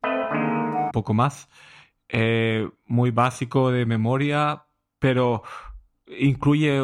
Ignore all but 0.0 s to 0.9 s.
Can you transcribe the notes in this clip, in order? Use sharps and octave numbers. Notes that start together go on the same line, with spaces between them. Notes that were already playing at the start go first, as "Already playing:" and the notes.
A3 C4 B4 D#5
D3 D#3 G#3 A#3
F#5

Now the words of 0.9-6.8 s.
poco más. Eh, muy básico de memoria, pero incluye